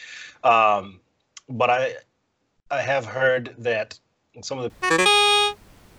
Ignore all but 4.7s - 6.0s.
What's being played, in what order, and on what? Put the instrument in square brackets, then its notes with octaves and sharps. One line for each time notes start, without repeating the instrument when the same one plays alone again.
[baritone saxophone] F#4
E3
F#3
G#4